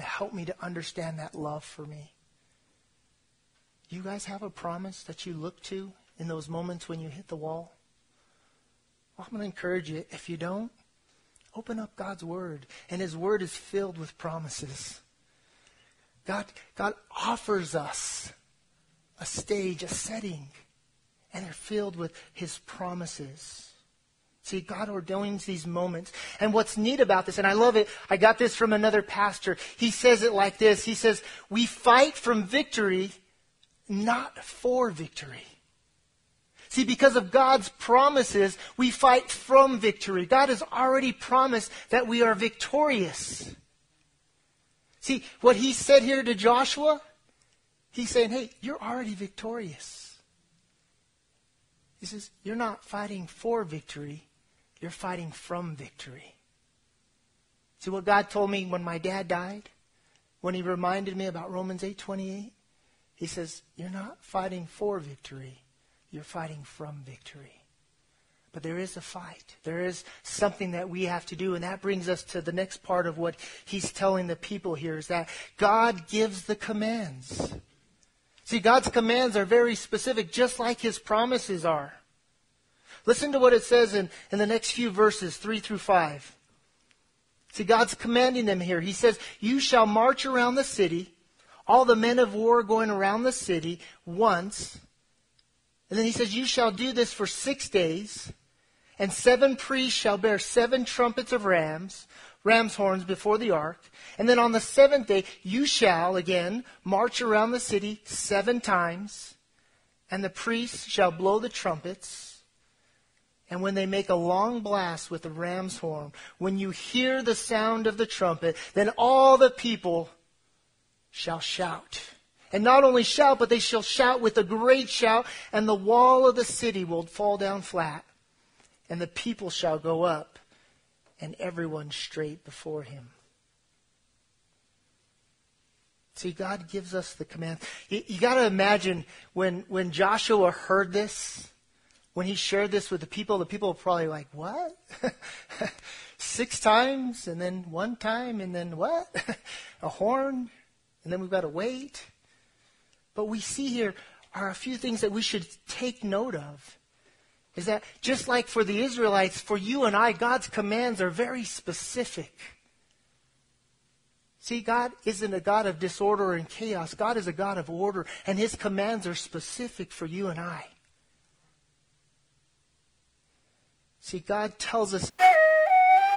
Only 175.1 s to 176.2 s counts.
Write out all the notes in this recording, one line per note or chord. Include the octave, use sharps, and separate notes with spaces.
F#5
D#5
G5
F#5
G5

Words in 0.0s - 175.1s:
to help me to understand that love for me. You guys have a promise that you look to in those moments when you hit the wall? Well, I'm going to encourage you. If you don't, open up God's Word. And His Word is filled with promises. God, God offers us a stage, a setting, and they're filled with His promises. See, God ordains these moments. And what's neat about this, and I love it, I got this from another pastor. He says it like this. He says, we fight from victory, not for victory. See, because of God's promises, we fight from victory. God has already promised that we are victorious. See, what he said here to Joshua, he's saying, hey, you're already victorious. He says, you're not fighting for victory, you're fighting from victory. See what God told me when my dad died? When he reminded me about Romans 8:28? He says, "You're not fighting for victory. You're fighting from victory." But there is a fight. There is something that we have to do, and that brings us to the next part of what he's telling the people here is that God gives the commands. See, God's commands are very specific, just like his promises are. Listen to what it says in, in the next few verses, 3 through 5. See, God's commanding them here. He says, You shall march around the city all the men of war going around the city once. And then he says, You shall do this for six days, and seven priests shall bear seven trumpets of rams, ram's horns before the ark. And then on the seventh day, you shall again march around the city seven times, and the priests shall blow the trumpets. And when they make a long blast with the ram's horn, when you hear the sound of the trumpet, then all the people shall shout. And not only shout, but they shall shout with a great shout, and the wall of the city will fall down flat, and the people shall go up, and everyone straight before him. See, God gives us the command. You, you got to imagine when, when Joshua heard this, when he shared this with the people, the people were probably like, What? Six times, and then one time, and then what? a horn? and then we've got to wait. But we see here are a few things that we should take note of. Is that just like for the Israelites, for you and I, God's commands are very specific. See, God isn't a God of disorder and chaos. God is a God of order, and His commands are specific for you and I. See, God tells us